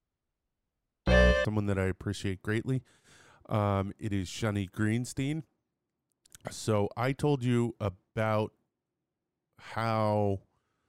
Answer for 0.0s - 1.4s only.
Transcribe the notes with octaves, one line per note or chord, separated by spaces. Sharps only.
B1 C5 D5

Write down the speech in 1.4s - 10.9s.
someone that I appreciate greatly. Um, it is Shani Greenstein. So I told you about how